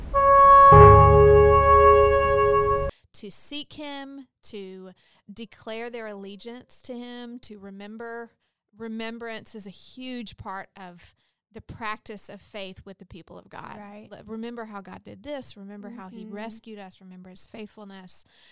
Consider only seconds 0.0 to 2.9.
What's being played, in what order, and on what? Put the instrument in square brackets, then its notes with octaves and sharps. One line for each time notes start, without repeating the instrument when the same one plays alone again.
[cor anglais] C#5
[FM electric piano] G#1 D2 G#4